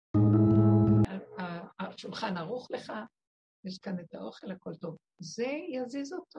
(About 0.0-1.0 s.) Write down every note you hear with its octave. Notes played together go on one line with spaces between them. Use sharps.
A2 G#3 D#4
E4
A2 G#3
A2 G#3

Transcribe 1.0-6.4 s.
השולחן ערוך לך, יש כאן את האוכל, הכל טוב. זה יזיז אותו.